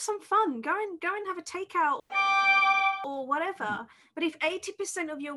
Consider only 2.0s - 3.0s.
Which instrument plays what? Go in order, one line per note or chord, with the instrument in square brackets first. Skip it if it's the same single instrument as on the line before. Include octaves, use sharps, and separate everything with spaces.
[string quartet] G5 D6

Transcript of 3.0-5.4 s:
or whatever. Mm. But if 80% of your